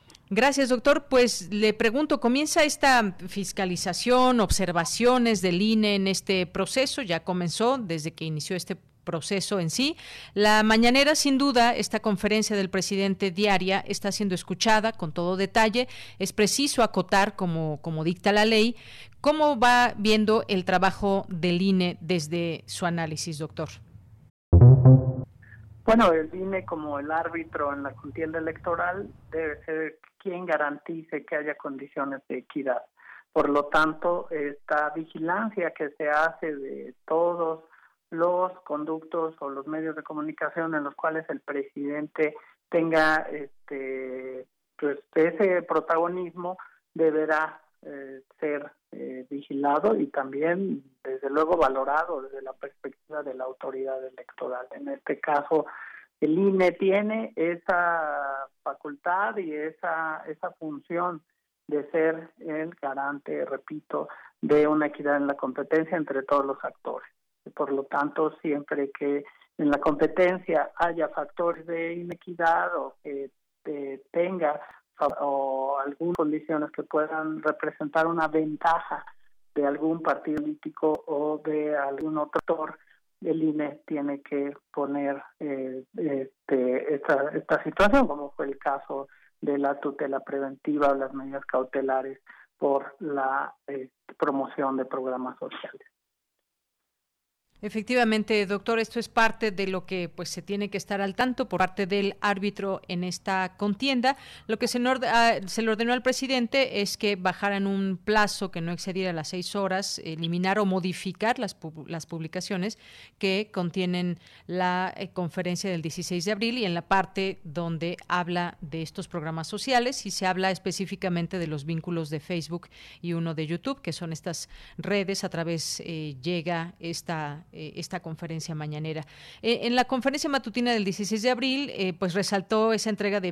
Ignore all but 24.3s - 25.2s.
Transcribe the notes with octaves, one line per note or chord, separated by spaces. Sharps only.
F2
B2
C3
C3